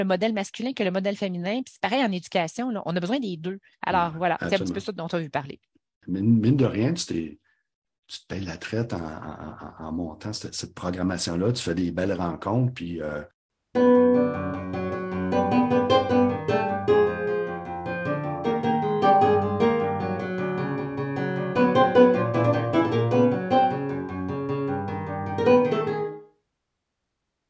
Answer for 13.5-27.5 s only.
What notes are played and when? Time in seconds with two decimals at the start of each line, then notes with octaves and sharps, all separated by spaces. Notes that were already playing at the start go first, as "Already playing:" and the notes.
13.75 F#2 B3 B4
13.95 F#2
14.14 D3
14.34 F#2
14.54 F#2
14.73 F#3
14.92 F#3
15.11 F#2
15.31 G3 B3 B4
15.51 D#3 B3 B4
15.70 G2 B3 B4
15.89 G2 C4 C5
16.09 G2 B3 B4
16.29 D#3
16.48 G3 A3 A4
16.69 G2
16.88 F2 G#3 G#4
17.07 F3
17.27 F3
17.47 F2
17.65 F2
17.86 F3
18.05 D3
18.24 F2
18.44 D#3 A#3 A#4
18.63 D#3 A#3 A#4
18.82 G#3
19.01 D#3 G3 G4
19.21 G2 G#3 G#4
19.42 G#3
19.60 D#3 A#3 A#4
19.80 G2
20.00 F#3
20.19 F#3
20.38 D2
20.58 C#3
20.78 C#3
20.97 C#3
21.16 F#3
21.36 D2
21.55 F#3 B3 B4
21.75 F#3 C4 C5
21.95 F#3 B3 B4
22.14 A#2 F3 F4
22.34 A#2 E3 E4
22.44 D4
22.53 A#2 D#3 D#4
22.73 A#2 E3 E4
22.85 A4
22.92 A#2 A#3 A#4
23.11 C#3 B3 B4
23.31 F#3
23.50 F#3 C4 C5
23.70 C#3
23.89 F#2
24.09 F#2
24.28 C#3
24.49 C#3
24.67 G2
24.88 D#3
25.06 G2
25.26 D#3
25.38 A#4
25.45 D#3 B3 B4
25.65 D#3
25.71 A3 A4
25.87 G#4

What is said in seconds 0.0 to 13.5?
modèle masculin que le modèle féminin, puis c'est pareil en éducation, là, on a besoin des deux. Alors Ouais, voilà, c'est un petit peu ça dont tu as vu parler. Mine, de rien, t'es, tu te payes la traite en, montant cette, programmation-là. Tu fais des belles rencontres, puis euh,